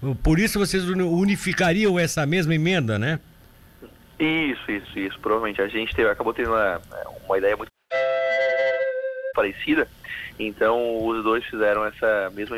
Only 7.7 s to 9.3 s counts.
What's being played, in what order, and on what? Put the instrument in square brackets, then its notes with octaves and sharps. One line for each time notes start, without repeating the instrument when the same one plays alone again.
[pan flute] C5 [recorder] E5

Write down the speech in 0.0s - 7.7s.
Por isso vocês unificariam essa mesma emenda, né? Isso, isso, isso. Provavelmente. A gente teve, acabou tendo uma, uma ideia muito